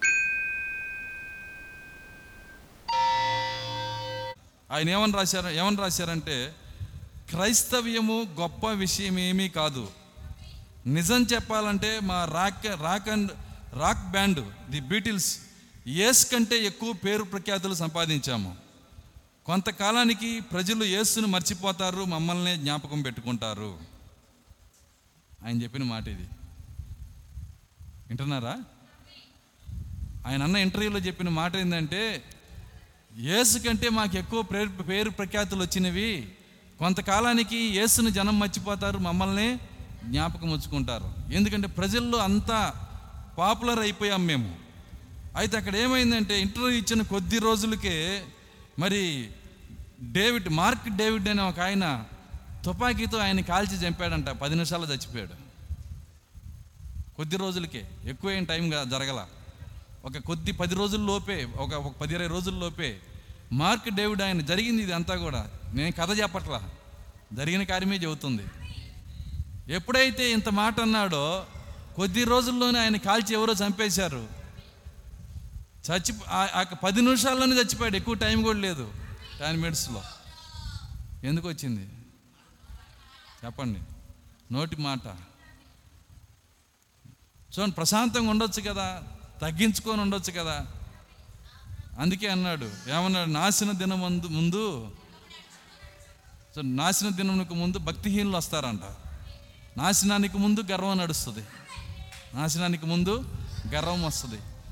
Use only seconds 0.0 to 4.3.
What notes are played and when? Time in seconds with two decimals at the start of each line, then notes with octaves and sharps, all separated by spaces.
0.02 G6 C#7 D#7
2.89 C5 A#5